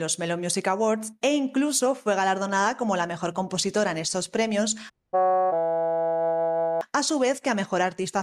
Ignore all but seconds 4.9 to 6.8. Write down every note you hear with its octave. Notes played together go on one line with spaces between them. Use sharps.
F#3
E3